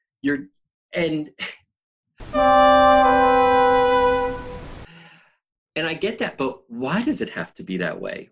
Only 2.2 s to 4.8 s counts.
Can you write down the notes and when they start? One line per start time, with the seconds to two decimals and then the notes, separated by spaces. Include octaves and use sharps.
2.34 C4 D5
3.04 B4